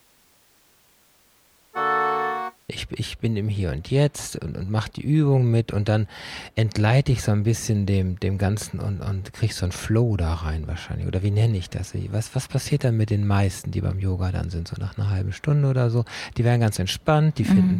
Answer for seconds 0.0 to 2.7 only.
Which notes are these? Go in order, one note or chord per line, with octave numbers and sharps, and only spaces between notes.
D3 A#3 F#4 A4 F#5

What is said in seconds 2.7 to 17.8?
Ich, ich bin im Hier und Jetzt und, und mache die Übung mit und dann entleite ich so ein bisschen dem, dem Ganzen und, und krieg so einen Flow da rein wahrscheinlich. Oder wie nenne ich das? Was, was passiert dann mit den meisten, die beim Yoga dann sind, so nach einer halben Stunde oder so? Die werden ganz entspannt, die finden mhm.